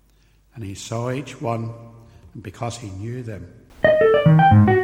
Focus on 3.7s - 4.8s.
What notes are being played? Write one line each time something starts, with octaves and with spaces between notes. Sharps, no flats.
D#5
A4
D5
D#3
G5
G#2
F#4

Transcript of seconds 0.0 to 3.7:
And he saw each one, and because he knew them,